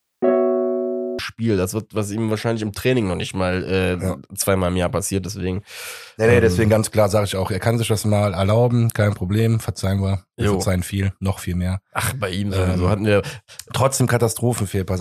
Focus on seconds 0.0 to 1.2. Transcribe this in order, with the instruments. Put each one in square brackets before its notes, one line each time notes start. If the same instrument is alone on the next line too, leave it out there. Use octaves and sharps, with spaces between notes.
[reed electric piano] B3 F#4 C#5 E5